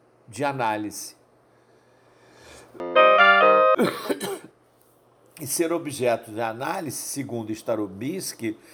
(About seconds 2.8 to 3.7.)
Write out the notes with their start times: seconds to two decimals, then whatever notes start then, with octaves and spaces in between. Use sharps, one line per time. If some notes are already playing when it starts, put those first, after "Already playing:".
Already playing: F2
2.95 G3 C5 D#5
3.19 G3 D5 F5
3.41 D#3 C5 D#5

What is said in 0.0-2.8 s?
de análise.